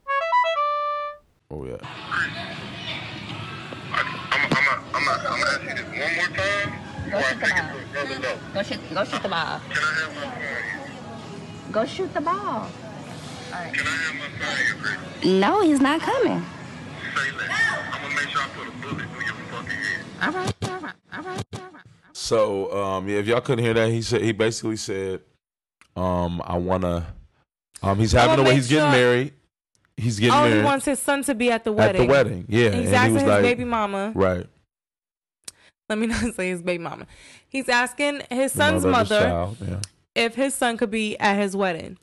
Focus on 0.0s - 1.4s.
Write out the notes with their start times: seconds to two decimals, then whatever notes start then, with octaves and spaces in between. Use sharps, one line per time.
0.08 C#5
0.20 E5
0.32 B5
0.44 E5
0.56 D5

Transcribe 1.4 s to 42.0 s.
Oh yeah. I'm gonna I'm I'm I'm ask you this one more time before I take it to a further note. Go shoot, go shoot the ball. Can I have my son? Go shoot the ball. Can I have my son? No, he's not coming. Say less. I'm gonna make sure I put a bullet through your fucking head. All right, all right, all right, all right. So um, yeah, if y'all couldn't hear that, he said he basically said, um, I wanna. Um, he's having a way. make He's getting married. He's getting Oh, married he wants his son to be at the wedding. at wedding. the wedding. Yeah, He's and asking he was his like, baby mama. right. Let me not say his baby mama. He's asking his son's mother mother child, yeah. if his son could be at his wedding.